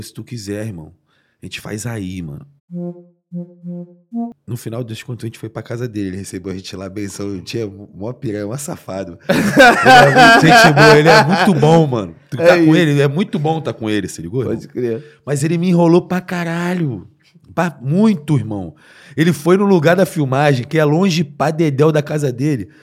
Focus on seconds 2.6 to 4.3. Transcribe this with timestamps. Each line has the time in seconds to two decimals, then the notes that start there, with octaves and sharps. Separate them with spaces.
2.71 F3
3.32 F3
3.63 F3
4.12 A#3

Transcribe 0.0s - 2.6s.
Se tu quiser, irmão. A gente faz aí, mano.